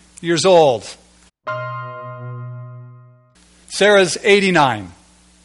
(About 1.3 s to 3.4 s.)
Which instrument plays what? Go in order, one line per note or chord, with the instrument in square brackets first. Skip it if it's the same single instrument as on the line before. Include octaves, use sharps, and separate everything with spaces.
[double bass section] B2 [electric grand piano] D#5 C6 F6